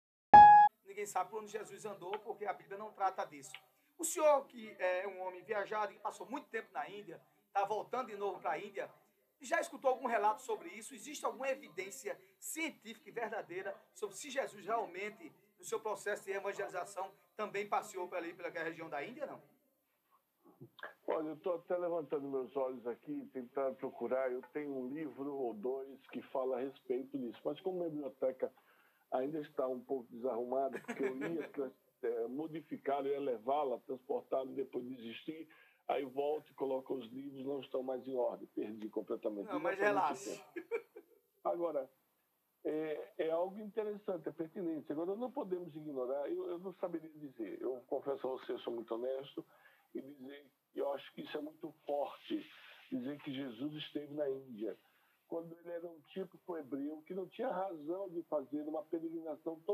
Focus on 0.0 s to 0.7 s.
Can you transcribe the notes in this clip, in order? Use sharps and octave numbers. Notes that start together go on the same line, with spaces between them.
G#5